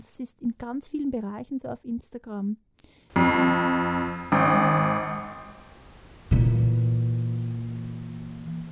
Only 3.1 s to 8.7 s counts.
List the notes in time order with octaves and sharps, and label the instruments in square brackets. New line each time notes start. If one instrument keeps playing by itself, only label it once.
[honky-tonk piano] F2
G#1
[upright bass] A#2 E3